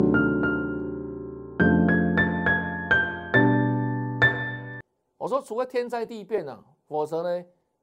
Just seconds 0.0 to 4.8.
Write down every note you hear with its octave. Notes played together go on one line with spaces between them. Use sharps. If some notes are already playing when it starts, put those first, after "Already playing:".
Already playing: D2 C3 D#3 F#3
F6
F6
F2 C#3 F3 A3 D4 G6
G#6
A6
G#6
G6
B2 G3 B3 D4 A6
A6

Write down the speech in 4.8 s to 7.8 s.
我说，除了天灾地变啊，否则呢，